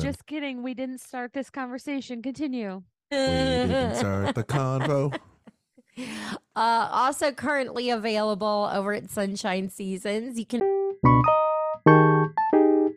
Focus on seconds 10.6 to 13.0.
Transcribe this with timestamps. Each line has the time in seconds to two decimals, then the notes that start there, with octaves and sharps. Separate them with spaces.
10.61 G4
11.03 C#2 B2 D4 B5 C#6
11.24 D#5 A#5 D#6
11.86 D#3 G4 G#4 A5 C#6 G6
12.38 A5
12.53 D#4 G4 G#4